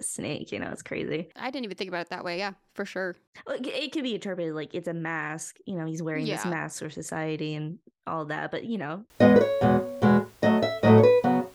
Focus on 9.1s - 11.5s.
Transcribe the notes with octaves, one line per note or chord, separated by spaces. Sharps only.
E2 D#3 G#3 B3 D#5
B4
C#5
E2 B2 G#3
E2 B2 G#3
A2 F#3 A3 D#5
E5
A2 F#3 A3 D#5
C#5
B4
C#3 F#3 B3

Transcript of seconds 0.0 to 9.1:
snake, you know, it's crazy. I didn't even think about it that way. Yeah, for sure. It could be interpreted like it's a mask, you know, he's wearing this mask for society and all that, but you know,